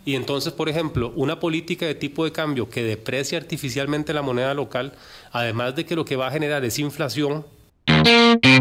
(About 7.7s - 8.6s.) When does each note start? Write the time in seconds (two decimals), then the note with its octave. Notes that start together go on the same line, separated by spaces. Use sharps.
7.89 D#2
8.06 A#3
8.44 C3